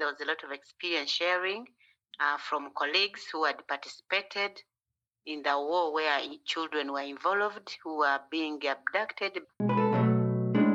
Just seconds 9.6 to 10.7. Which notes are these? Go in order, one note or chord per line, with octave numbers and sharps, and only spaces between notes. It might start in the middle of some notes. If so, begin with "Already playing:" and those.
Already playing: B2 G#3
B4
A4
B2 F#3 A3
A2 G#3 D4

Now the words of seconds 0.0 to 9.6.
There was a lot of experience sharing uh, from colleagues who had participated in the war where children were involved who were being abducted.